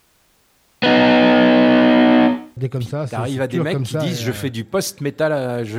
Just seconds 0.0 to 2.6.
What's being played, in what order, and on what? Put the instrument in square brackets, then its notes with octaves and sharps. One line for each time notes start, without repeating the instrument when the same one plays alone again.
[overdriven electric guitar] B3 D#4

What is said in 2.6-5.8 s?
été comme ça. T'arrives à des mecs comme qui ça, disent je euh, fais du post-métal, euh, je